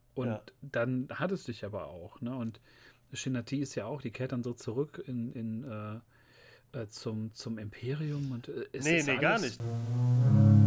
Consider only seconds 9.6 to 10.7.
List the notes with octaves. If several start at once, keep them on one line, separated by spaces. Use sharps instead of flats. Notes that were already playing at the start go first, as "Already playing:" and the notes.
Already playing: A#2
B2
G#2 C#3